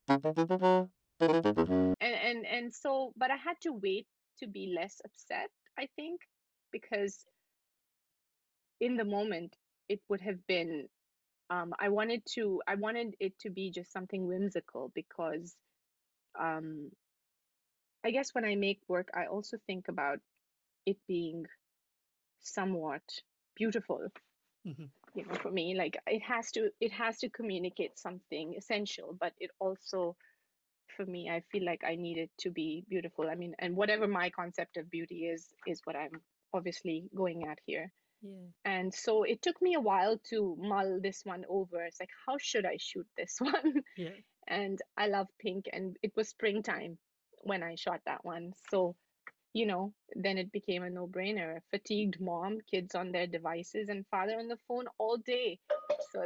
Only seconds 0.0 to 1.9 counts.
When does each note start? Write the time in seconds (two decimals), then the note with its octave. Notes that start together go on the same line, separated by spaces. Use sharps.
0.09 C#3
0.25 D#3
0.37 E3
0.50 F#3
0.62 F#3
1.22 E3
1.28 D#3
1.33 E3
1.45 G#2
1.57 E2
1.69 F#2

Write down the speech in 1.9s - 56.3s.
and, and and so but I had to wait to be less upset, I think, because in the moment it would have been um I wanted to I wanted it to be just something whimsical because um I guess when I make work I also think about it being somewhat beautiful Mhm. you know for me like it has to it has to communicate something essential but it also for me i feel like i need it to be beautiful i mean and whatever my concept of beauty is is what i'm obviously going at here Yeah. and so it took me a while to mull this one over it's like how should i shoot this one Yeah. and i love pink and it was springtime when i shot that one so you know, then it became a no-brainer. Fatigued mom, kids on their devices, and father on the phone all day. So